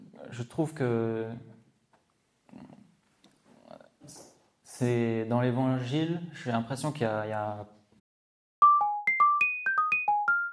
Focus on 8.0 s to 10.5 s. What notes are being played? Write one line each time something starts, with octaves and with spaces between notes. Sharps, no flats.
D6
G#5
C7
D6
D#7
G6
D#6
D#7
G#5
F6